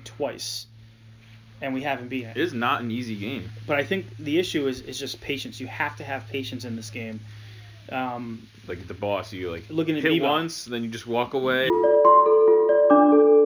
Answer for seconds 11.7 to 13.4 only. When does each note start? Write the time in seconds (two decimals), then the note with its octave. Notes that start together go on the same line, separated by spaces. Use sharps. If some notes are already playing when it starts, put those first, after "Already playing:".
Already playing: F4 A4
11.84 D5
12.05 F4 C6
12.26 A4
12.48 F4
12.69 D5
12.90 D4 D6
13.12 A4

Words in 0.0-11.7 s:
twice, and we haven't beaten It it. is not an easy game. But I think the issue is is just patience. You have to have patience in this game. Um, Like the boss, you like Looking at hit Bebop. once, then you just walk away.